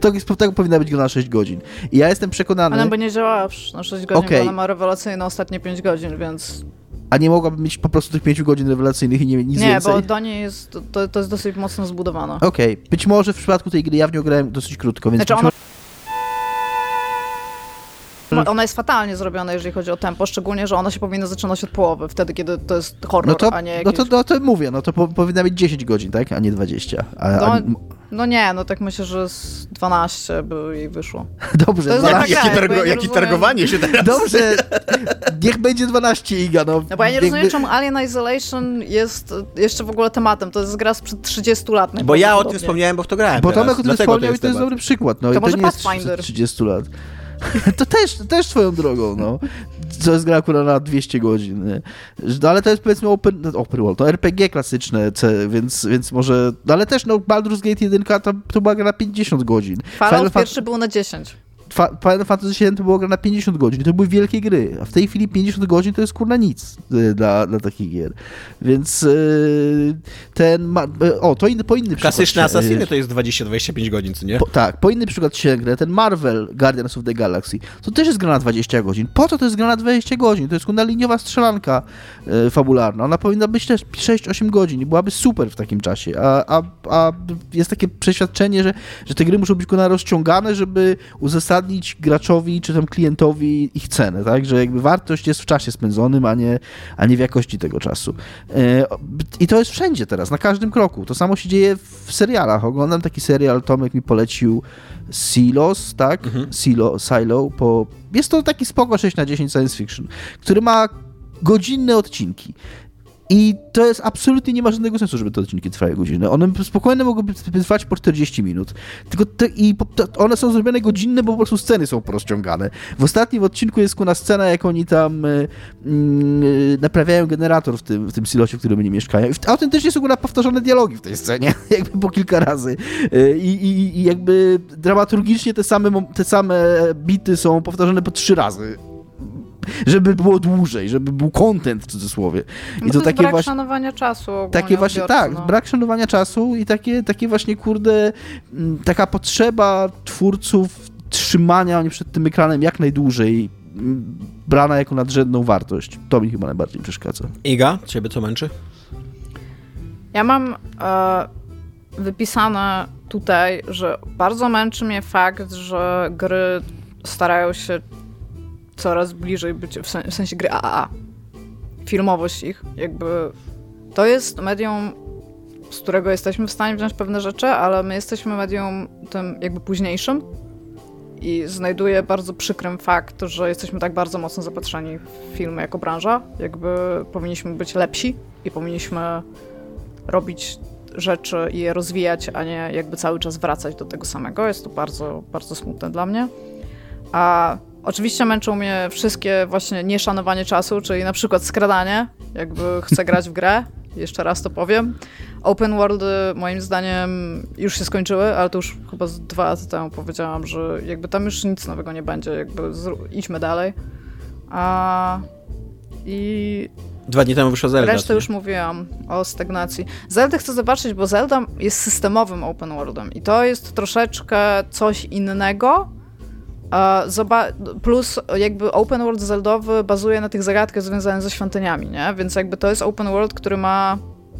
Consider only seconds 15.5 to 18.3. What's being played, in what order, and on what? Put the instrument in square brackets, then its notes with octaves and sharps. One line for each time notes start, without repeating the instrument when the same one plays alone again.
[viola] B4 A5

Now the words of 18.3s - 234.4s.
może... ona jest fatalnie zrobiona, jeżeli chodzi o tempo, szczególnie, że ona się powinna zaczynać od połowy, wtedy, kiedy to jest horror, no to, a nie jakieś... No to, no to mówię, no to po, powinna być 10 godzin, tak, a nie 20. A, no, a... no nie, no tak myślę, że z 12 by jej wyszło. Dobrze. To jest jaki, targo, jaki targowanie się teraz... Dobrze, niech będzie 12, Iga, no. No bo ja nie rozumiem, czemu Alien Isolation jest jeszcze w ogóle tematem, to jest gra sprzed 30 lat. Bo ja o tym wspomniałem, bo w to grałem Bo Tomek o tym wspomniał i to jest dobry przykład. No, to i może to nie Pathfinder. jest 30 lat. to też, też swoją drogą, no. To jest gra akurat na 200 godzin. Nie? No, ale to jest powiedzmy open, open world, to RPG klasyczne, więc, więc może... No, ale też no, Baldur's Gate 1 to, to była gra na 50 godzin. Fallout pierwszy był na 10. Final Fantasy VII to była gra na 50 godzin. To były wielkie gry. A w tej chwili 50 godzin to jest kurna nic y, dla, dla takich gier. Więc yy, ten. Ma, y, o, to inny, po inny Klasyczne Assassiny to jest 20-25 godzin, co nie? Po, tak, po inny przykład sięgnę. Ten Marvel Guardians of the Galaxy to też jest gra na 20 godzin. Po co to jest gra na 20 godzin? To jest kurna liniowa strzelanka fabularna. Ona powinna być też 6-8 godzin i byłaby super w takim czasie. A, a, a jest takie przeświadczenie, że, że te gry muszą być kurna rozciągane, żeby uzasadnić uzasadnić graczowi czy tam klientowi ich cenę, tak? Że jakby wartość jest w czasie spędzonym, a nie, a nie w jakości tego czasu. E, I to jest wszędzie teraz, na każdym kroku. To samo się dzieje w serialach. Oglądam taki serial, Tomek mi polecił Silos, tak? Mhm. Silo, Silo. Po... Jest to taki spoko 6 na 10 science fiction, który ma godzinne odcinki. I to jest absolutnie nie ma żadnego sensu, żeby te odcinki trwały godzinę. One spokojnie mogłyby trwać po 40 minut. Tylko te, i one są zrobione godzinne, bo po prostu sceny są porozciągane. W ostatnim odcinku jest kuna scena, jak oni tam y, y, naprawiają generator w tym, w tym silosie, w którym oni mieszkają. I autentycznie są kuna powtarzane dialogi w tej scenie, jakby po kilka razy. Y, I, I, jakby dramaturgicznie te same, te same bity są powtarzane po trzy razy żeby było dłużej, żeby był content w cudzysłowie. I no to, to takie brak właśnie szanowania czasu. Takie właśnie, tak, no. brak szanowania czasu i takie, takie właśnie, kurde, mm, taka potrzeba twórców trzymania mnie przed tym ekranem jak najdłużej, mm, brana jako nadrzędną wartość. To mi chyba najbardziej przeszkadza. Iga, ciebie co męczy? Ja mam e, wypisane tutaj, że bardzo męczy mnie fakt, że gry starają się coraz bliżej być w, sen w sensie gry AAA. Filmowość ich, jakby to jest medium, z którego jesteśmy w stanie wziąć pewne rzeczy, ale my jesteśmy medium tym jakby późniejszym i znajduję bardzo przykrym fakt, że jesteśmy tak bardzo mocno zapatrzeni w filmy jako branża, jakby powinniśmy być lepsi i powinniśmy robić rzeczy i je rozwijać, a nie jakby cały czas wracać do tego samego. Jest to bardzo, bardzo smutne dla mnie. A oczywiście męczą mnie wszystkie właśnie nieszanowanie czasu, czyli na przykład skradanie, jakby chcę grać w grę, jeszcze raz to powiem. Open world moim zdaniem już się skończyły, ale to już chyba z dwa lata temu powiedziałam, że jakby tam już nic nowego nie będzie, jakby idźmy dalej. A i Dwa dni temu wyszła Zelda. Resztę już mówiłam o stagnacji. Zelda chcę zobaczyć, bo Zelda jest systemowym open worldem i to jest troszeczkę coś innego. Plus jakby open world zeldowy bazuje na tych zagadkach związanych ze świątyniami, nie? Więc jakby to jest open world, który ma